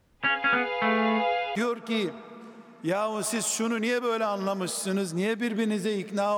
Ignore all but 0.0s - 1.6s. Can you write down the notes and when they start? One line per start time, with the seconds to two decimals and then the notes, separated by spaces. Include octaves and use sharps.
0.24 C#4 G#4 B4 F5
0.44 C#4
0.53 B3
0.82 A3